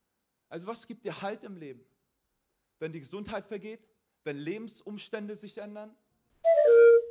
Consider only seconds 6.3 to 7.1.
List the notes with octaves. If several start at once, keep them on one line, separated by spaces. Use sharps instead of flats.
E5
D5
A#4